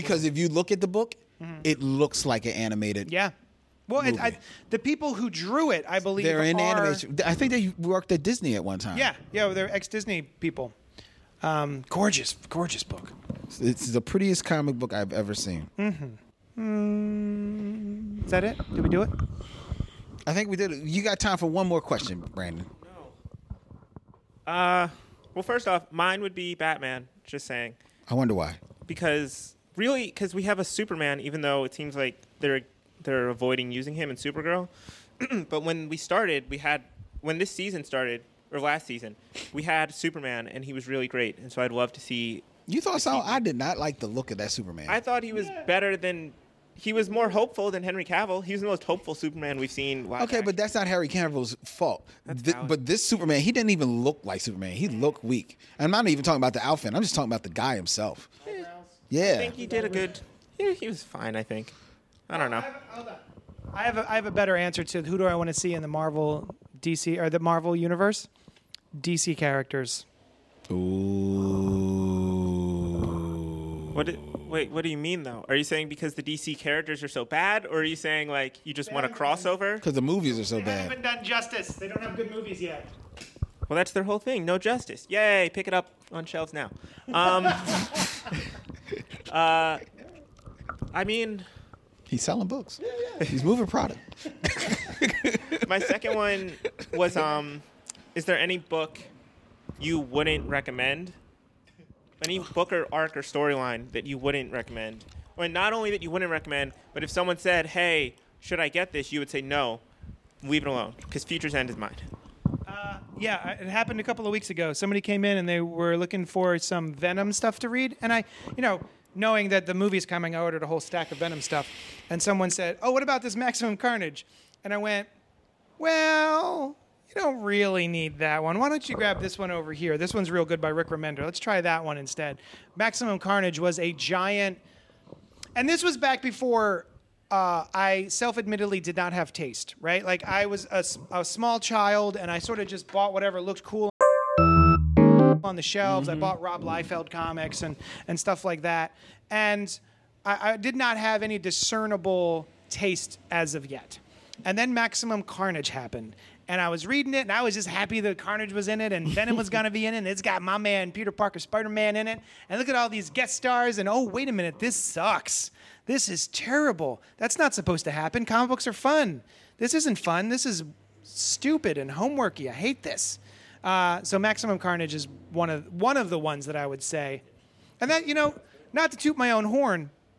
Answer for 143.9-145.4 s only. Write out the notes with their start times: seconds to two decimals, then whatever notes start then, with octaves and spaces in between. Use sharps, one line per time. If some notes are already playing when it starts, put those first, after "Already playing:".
144.01 C5 D5
144.38 E2 E6
144.57 D#2
144.97 D#3 G#3 A#3 C#4
145.19 C4 D4 G4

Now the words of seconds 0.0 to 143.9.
Because if you look at the book, it looks like an animated. Mm-hmm. Yeah. Well, it, I, the people who drew it, I believe, They're in are, animation. I think they worked at Disney at one time. Yeah, yeah, they're ex Disney people. Um, gorgeous, gorgeous book. It's the prettiest comic book I've ever seen. Is that it? Did we do it? I think we did it. You got time for one more question, Brandon. No. Uh, well, first off, mine would be Batman. Just saying, I wonder why. because really, because we have a Superman, even though it seems like they're they're avoiding using him in Supergirl. but when we started, we had when this season started or last season, we had Superman, and he was really great. And so I'd love to see. You thought so? I did not like the look of that Superman. I thought he was better than. He was more hopeful than Henry Cavill. He was the most hopeful Superman we've seen. live okay, but that's not Harry Cavill's fault. Th- but this Superman, he didn't even look like Superman. He looked weak. I'm not even talking about the outfit. I'm just talking about the guy himself. Yeah, I think he did a good. Yeah, he was fine. I think. I don't know. I have a, I have a better answer to who do I want to see in the Marvel DC or the Marvel universe? DC characters. Ooh. What? do- wait, what do you mean though? Are you saying because the DC characters are so bad, or are you saying like you just want a crossover? Because the movies are so bad. They haven't done justice. They don't have good movies yet. Well, that's their whole thing. No justice. Yay! Pick it up on shelves now. Um, uh, I mean, He's selling books. He's moving product. My second one was um, is there any book you wouldn't recommend? Any book or arc or storyline that you wouldn't recommend? Or not only that you wouldn't recommend, but if someone said, "Hey, should I get this?" you would say no, leave it alone, because Future's End is mine. Uh, yeah, it happened a couple of weeks ago. Somebody came in and they were looking for some Venom stuff to read, and I, you know, knowing that the movie's coming, I ordered a whole stack of Venom stuff, and someone said, "Oh, what about this Maximum Carnage?" And I went, "Well." You don't really need that one. Why don't you grab this one over here? This one's real good by Rick Remender. Let's try that one instead. Maximum Carnage was a giant and this was back before uh, I self-admittedly did not have taste, right? Like I was a small child, and I sort of just bought whatever looked cool